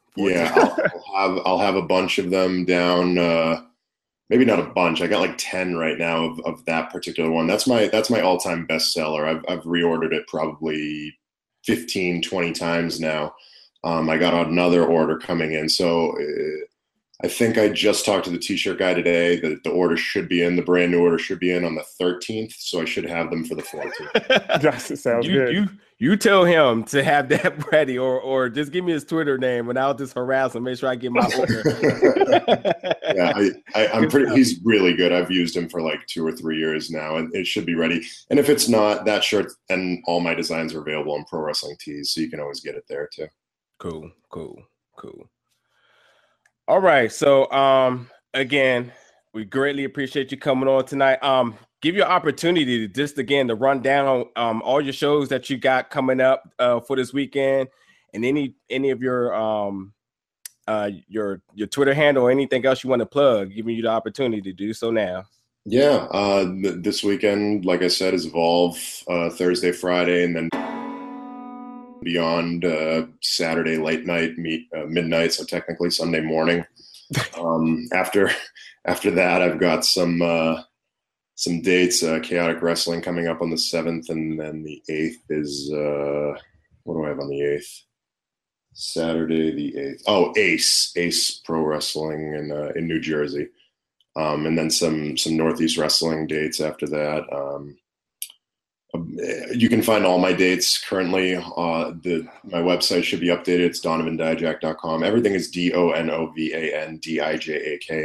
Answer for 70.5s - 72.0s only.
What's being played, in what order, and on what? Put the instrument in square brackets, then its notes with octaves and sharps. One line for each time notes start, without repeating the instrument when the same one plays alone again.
[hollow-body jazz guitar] A#3 B3 C#4 G#4 E5 A5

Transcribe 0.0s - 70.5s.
14th. Yeah, I'll, I'll, have I'll have a bunch of them down. Uh, maybe not a bunch. I got like ten right now of, of that particular one. That's my that's my all time bestseller. I've I've reordered it probably 15, 20 times now. Um, I got another order coming in, so uh, I think I just talked to the t-shirt guy today. that the order should be in. The brand new order should be in on the 13th, so I should have them for the 14th. sounds you, good. You you tell him to have that ready, or or just give me his Twitter name, and I'll just harass him. Make sure I get my order. yeah, I, I, am pretty. He's really good. I've used him for like two or three years now, and it should be ready. And if it's not, that shirt and all my designs are available on Pro Wrestling Tees, so you can always get it there too. Cool, cool, cool. All right. So um again, we greatly appreciate you coming on tonight. Um give you an opportunity to just again to run down um all your shows that you got coming up uh for this weekend and any any of your um uh your your Twitter handle or anything else you want to plug, giving you the opportunity to do so now. Yeah, uh, th- this weekend, like I said, is Evolve uh, Thursday, Friday, and then